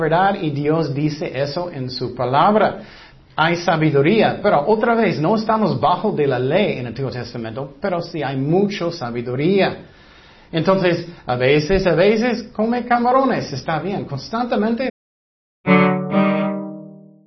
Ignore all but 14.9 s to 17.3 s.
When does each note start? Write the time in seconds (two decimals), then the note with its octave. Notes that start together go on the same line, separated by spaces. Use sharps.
15.66 D3 F#3
16.11 D#3 G3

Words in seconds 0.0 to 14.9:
verdad y Dios dice eso en su palabra hay sabiduría, pero otra vez no estamos bajo de la ley en el Antiguo Testamento, pero sí hay mucha sabiduría. Entonces, a veces, a veces come camarones, está bien, constantemente